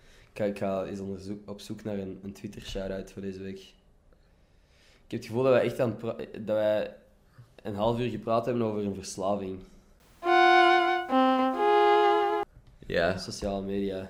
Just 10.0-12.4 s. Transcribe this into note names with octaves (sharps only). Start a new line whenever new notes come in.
F4 F#5
C4
F4 G#4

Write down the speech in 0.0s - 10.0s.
Ga, ik ga eens onderzoek, op zoek naar een, een Twitter shout-out voor deze week. Ik heb het gevoel dat wij echt aan dat wij een half uur gepraat hebben over een verslaving.